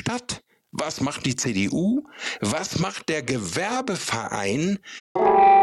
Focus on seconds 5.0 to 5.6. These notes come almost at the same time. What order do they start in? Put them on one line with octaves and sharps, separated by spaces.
F#3 A3 G#4 G3